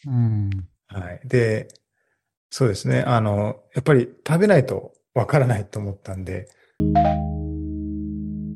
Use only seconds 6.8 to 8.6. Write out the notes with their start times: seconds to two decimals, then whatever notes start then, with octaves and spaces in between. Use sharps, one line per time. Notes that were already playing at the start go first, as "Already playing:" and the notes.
Already playing: D#2 D#3 G#3 D#4
6.95 F5
7.05 D#5 G5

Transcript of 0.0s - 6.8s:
うん、はい。で、そうですね。あの、やっぱり食べないとわからないと思ったんで、